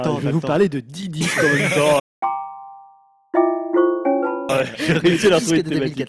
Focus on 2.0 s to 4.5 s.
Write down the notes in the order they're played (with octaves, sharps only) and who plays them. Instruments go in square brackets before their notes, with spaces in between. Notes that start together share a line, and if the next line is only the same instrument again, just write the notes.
[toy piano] G5 A#5 C6 D6
E4 F4 D#5 E5 G5 D6
E4 F4 A4 C5 C#6
C#4 C#5 G#5
B4 A5 B5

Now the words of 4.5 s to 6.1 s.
euh, J'ai réussi à leur trouver Disque une de thématique.